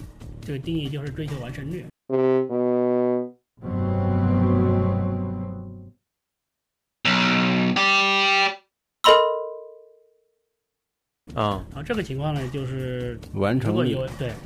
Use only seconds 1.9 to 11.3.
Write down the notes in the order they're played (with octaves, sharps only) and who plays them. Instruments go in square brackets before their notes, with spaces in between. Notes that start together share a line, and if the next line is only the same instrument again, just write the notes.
[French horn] C3
B2
[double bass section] F1 G2 B2 F#3 B3 C4
[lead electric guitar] B1
G4 D5
[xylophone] A4 A#4 D#5 B5 C6 E6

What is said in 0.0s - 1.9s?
这个定义就是追求完成率。